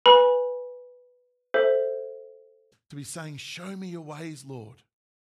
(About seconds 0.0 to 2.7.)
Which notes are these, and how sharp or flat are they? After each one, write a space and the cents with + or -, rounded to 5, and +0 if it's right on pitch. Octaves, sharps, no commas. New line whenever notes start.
B4 +0 G#5 -15 B5 -30
A4 +5 C5 +0 E5 +0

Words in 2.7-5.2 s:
to be saying, Show me your ways, Lord.